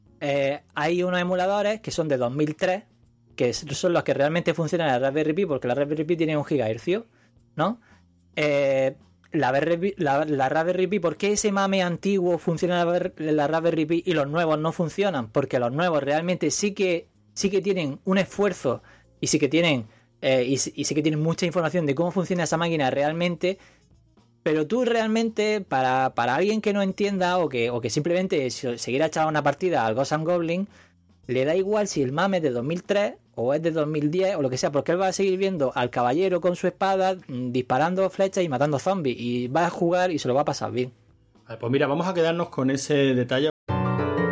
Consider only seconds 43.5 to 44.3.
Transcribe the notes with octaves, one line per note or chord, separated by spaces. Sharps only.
F#2 B2 D4 A5 C6
A5 A#5 D6 F6
D4 G#4 A4 B4 E5 B5
F3 C#4 A#4 C5 F6 A#6